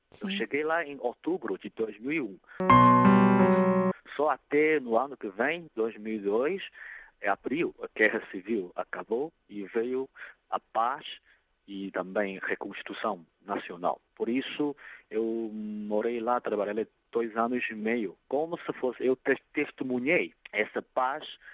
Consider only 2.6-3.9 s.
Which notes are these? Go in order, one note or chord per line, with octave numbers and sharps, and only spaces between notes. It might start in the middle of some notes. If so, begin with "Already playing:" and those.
Already playing: F#3
B2 C6
G3
F#3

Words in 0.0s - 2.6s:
Sim. Eu cheguei lá em outubro de 2001.